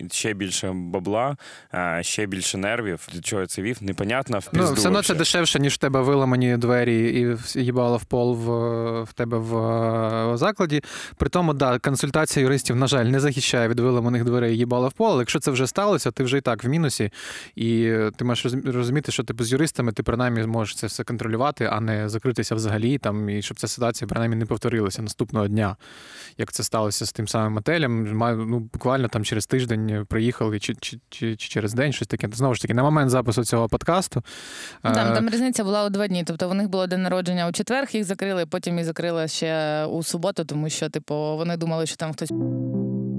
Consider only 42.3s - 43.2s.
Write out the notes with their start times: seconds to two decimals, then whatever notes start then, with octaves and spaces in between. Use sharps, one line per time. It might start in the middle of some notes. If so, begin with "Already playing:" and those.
Already playing: B2 G3 E4
42.41 C4
42.74 G3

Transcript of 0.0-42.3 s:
ще більше бабла, е, ще більше нервів. Для чого я це вів? Непонятно, в Ну, все одно це дешевше, ніж в тебе виламані двері і в- їбало в пол в, в тебе в е, закладі. При тому, да, консультація юристів, на жаль, не захищає від виламаних дверей їбало в пол. Але якщо це вже сталося, ти вже і так в мінусі. І ти маєш розуміти, що типу з юристами ти принаймні зможеш це все контролювати, а не закритися взагалі, там, і щоб ця ситуація принаймні не повторилася наступного дня. Як це сталося з тим самим отелем, ну, буквально там через тиждень приїхали, чи, чи, чи, чи через день щось таке. Знову ж таки, на момент запису цього подкасту. Ну, Там, е, там різниця була у два дні. Тобто у них було день народження у четвер, їх закрили, потім їх закрили ще у суботу, тому що, типу, вони думали, що там хтось